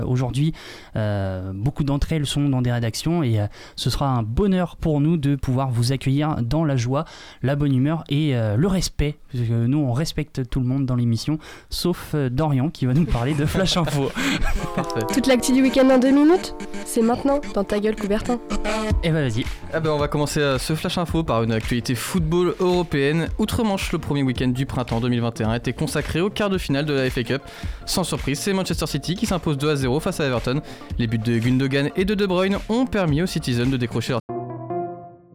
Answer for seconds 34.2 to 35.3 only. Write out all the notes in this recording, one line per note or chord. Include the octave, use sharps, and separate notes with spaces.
B2 F4
E4
F3 F4